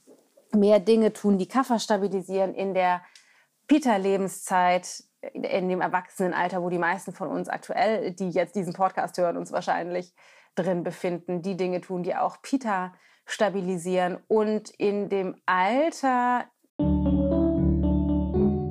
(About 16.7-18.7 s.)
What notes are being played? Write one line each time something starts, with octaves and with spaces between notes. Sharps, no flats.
D2 D3 F#3 D4
C#4
E4
D2 D3 F#3
D4
D4
E2 D3 G#3 F#4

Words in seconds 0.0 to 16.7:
mehr Dinge tun, die Kaffer stabilisieren, in der Pita-Lebenszeit, in dem Erwachsenenalter, wo die meisten von uns aktuell, die jetzt diesen Podcast hören, uns wahrscheinlich drin befinden, die Dinge tun, die auch Pita stabilisieren und in dem Alter